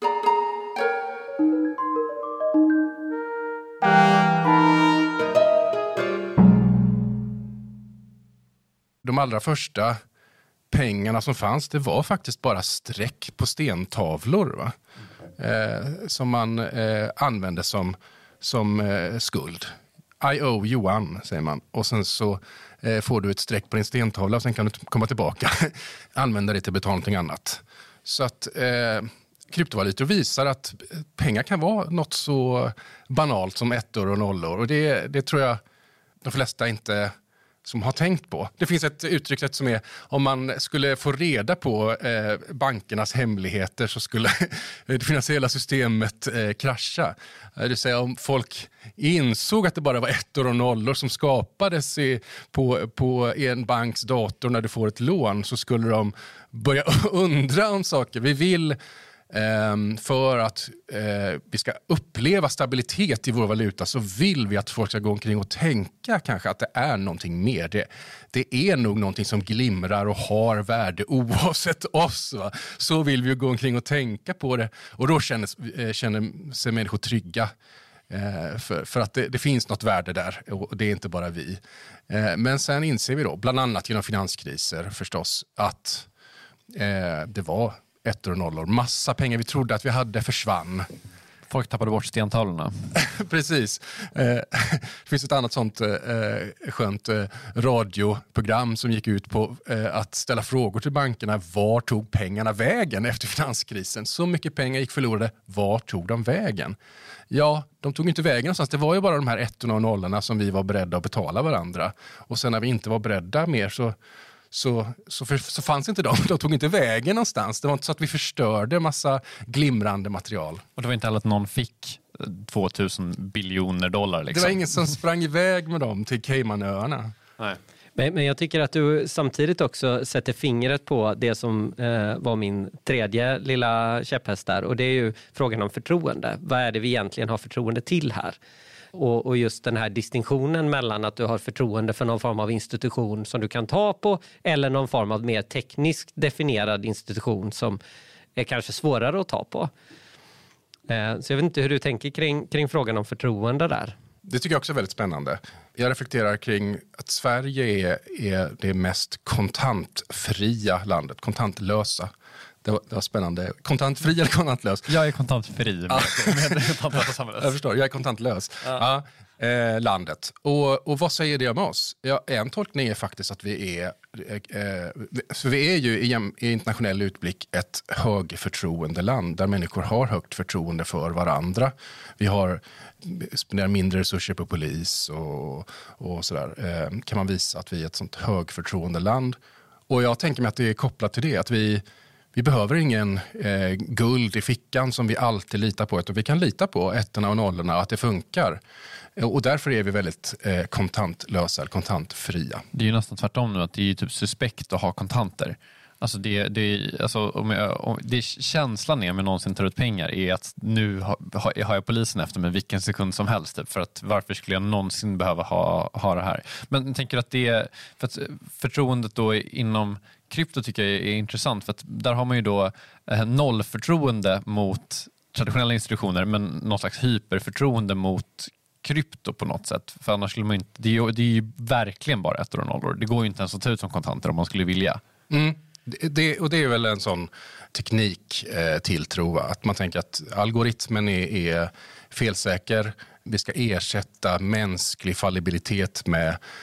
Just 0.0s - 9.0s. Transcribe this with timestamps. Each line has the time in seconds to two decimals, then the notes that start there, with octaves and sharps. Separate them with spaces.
0.02 G#4 D5 A#5
0.23 G#4 A#5
0.76 A#4 C#5 G5
1.28 C#5
1.39 D#4
1.52 B4
1.65 G#6
1.78 C6
1.96 A#4
2.09 D5
2.23 D6
2.40 D#5
2.54 D#4
2.70 G6
3.10 A#4
3.82 E3 G3 A#3 G5 F#6
4.45 D#4 A#4 A5 B5
5.19 F#2 D#4 A#4
5.35 D#5 E5
5.73 G#4
5.97 G3 F4 C#5
6.38 B1 F#3 G#3